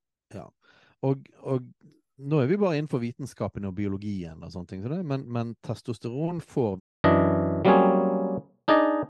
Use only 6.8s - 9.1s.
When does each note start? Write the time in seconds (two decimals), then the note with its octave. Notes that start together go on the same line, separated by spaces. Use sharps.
7.04 F#2 E3 D4 D#5
7.65 F#3 G3 A#3 C4 C#4 G#4
8.68 D4 D#4 G#4 D5 D#5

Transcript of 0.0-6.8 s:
Ja, og, og, nå er vi bare innenfor vitenskapen og biologien, og sånne ting, men, men testosteron får